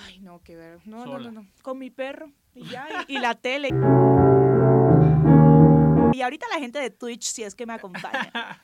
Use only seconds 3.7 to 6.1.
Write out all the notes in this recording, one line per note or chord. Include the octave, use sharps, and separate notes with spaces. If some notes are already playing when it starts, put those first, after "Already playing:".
Already playing: C2
C3 F#3 A3 C#4
C2
C3 F#3 A3 C#4
D#2
D#3 A#3 C#4
D#2
D#3 A#3 C#4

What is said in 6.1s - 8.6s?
Y ahorita la gente de Twitch, si es que me acompaña.